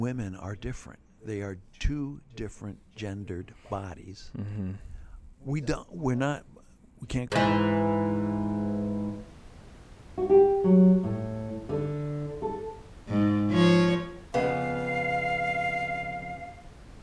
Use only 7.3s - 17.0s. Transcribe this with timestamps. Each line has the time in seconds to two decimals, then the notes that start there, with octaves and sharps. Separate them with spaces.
7.32 G#2 E3
10.18 F#4
10.30 G4
10.64 F#3
11.04 A2
11.69 D3
12.42 A4
13.09 G#2
13.50 F3 C#5
14.34 F2 C#3 B3 F5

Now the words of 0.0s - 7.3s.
women are different. They are two different gendered bodies. Mm-hmm. We don't we're not we can't